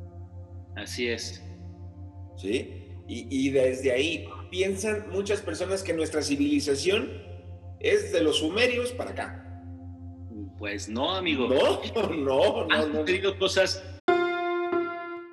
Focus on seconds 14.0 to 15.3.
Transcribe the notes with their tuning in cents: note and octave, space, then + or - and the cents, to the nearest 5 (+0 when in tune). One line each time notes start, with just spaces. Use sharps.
F4 -5
F4 -30